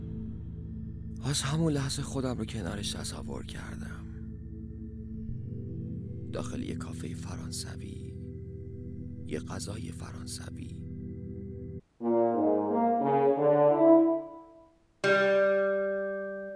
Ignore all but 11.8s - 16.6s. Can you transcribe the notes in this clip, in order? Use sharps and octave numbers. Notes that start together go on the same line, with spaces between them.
A#2
G#2
A#3
C#3
D3
E4
G3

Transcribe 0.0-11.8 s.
از همون لحظه خودم رو کنارش تصور کردم. داخل یه کافه فرانسوی یه غذای فرانسوی.